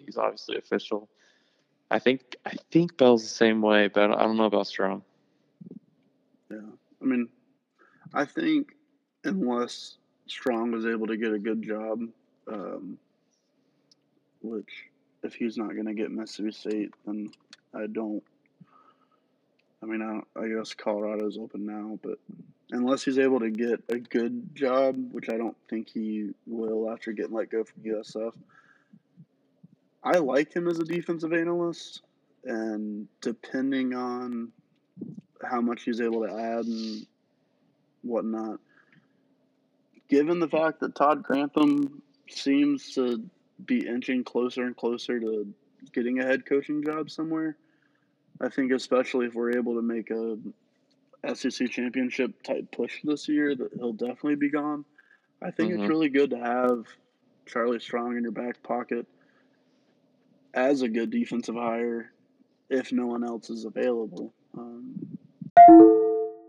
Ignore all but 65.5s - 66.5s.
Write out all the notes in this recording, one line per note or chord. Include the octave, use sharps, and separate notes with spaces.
F5
E4
A4